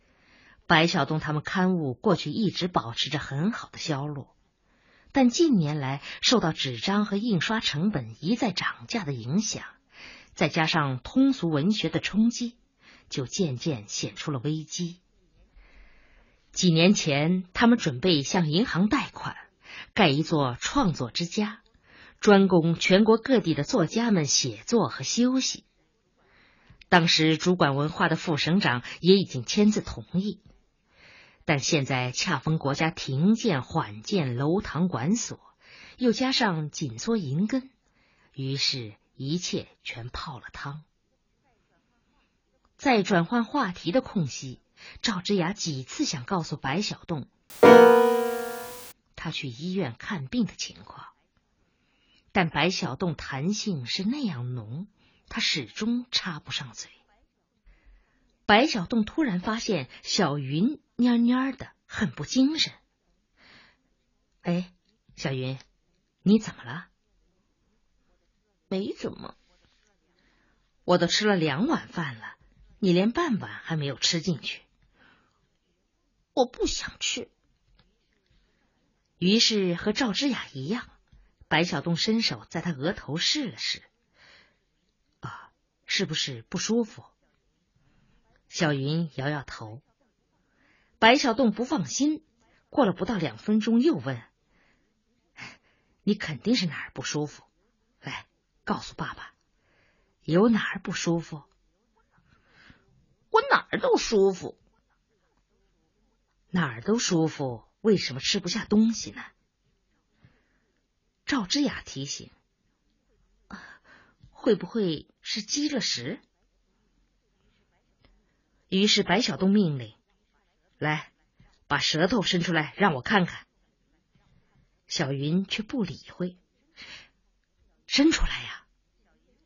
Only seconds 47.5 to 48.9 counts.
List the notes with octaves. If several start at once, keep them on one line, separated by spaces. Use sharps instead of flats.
A#3 B3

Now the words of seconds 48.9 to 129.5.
他去医院看病的情况。但白小洞弹性是那样浓，他始终插不上嘴。白小洞突然发现小云蔫蔫的，很不精神。哎，小云，你怎么了？没怎么。我都吃了两碗饭了，你连半碗还没有吃进去。我不想吃。于是和赵之雅一样。白小东伸手在他额头试了试，啊，是不是不舒服？小云摇摇头。白小洞不放心，过了不到两分钟，又问：“你肯定是哪儿不舒服？来，告诉爸爸，有哪儿不舒服？我哪儿都舒服，哪儿都舒服，为什么吃不下东西呢？”赵之雅提醒：“会不会是积了食？”于是白小东命令：“来，把舌头伸出来，让我看看。”小云却不理会：“伸出来呀？